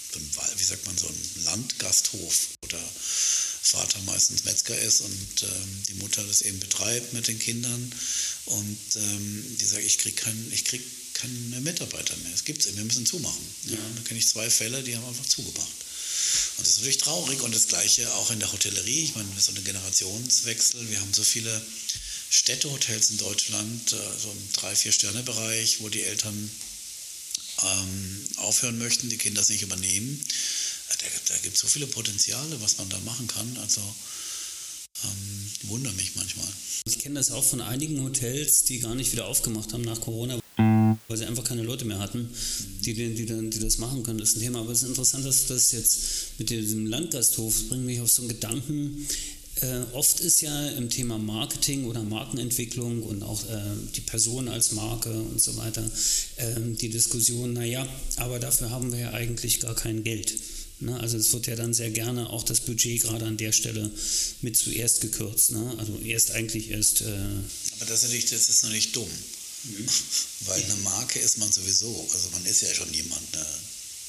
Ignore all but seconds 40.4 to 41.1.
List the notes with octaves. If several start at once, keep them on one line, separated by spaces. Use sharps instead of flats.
A2